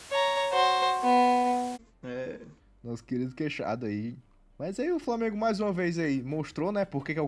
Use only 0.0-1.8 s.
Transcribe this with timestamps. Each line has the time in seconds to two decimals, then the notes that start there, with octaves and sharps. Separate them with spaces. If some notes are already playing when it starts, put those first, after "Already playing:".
0.11 C#5 A#5
0.52 F#4 C5
1.03 B3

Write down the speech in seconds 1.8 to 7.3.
É, Nosso querido queixado aí. Mas aí o Flamengo mais uma vez aí mostrou, né, por que que é o